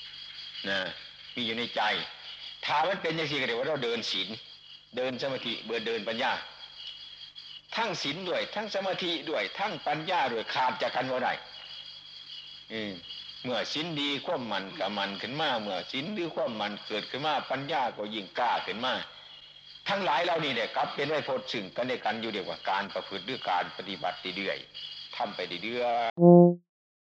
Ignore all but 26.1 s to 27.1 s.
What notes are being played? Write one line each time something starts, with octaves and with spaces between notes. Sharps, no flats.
F3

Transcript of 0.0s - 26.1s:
นะมีอยู่ในใจถ้ามันเป็นอย่างสี่ก็เรียกว่าเราเดินศีลเดินสมาธิเบื่อเดินปัญญาทั้งศีลด้วย ทั้งสมาธิด้วย ทั้งปัญญาด้วยขาดจากกันว่าไดเมื่อศีลดีความมันกับมันขึ้นมา เมื่อศีลหรือความมันเกิดขึ้นมาปัญญาก็ยิ่งกล้าขึ้นมาทั้งหลายเรานี่เนี่ยครับเป็นไว้พดซึ่งกันในกันอยู่เดียวกับการประพฤติด้วยการปฏิบัติเรื่อยๆทำไปเรื่อ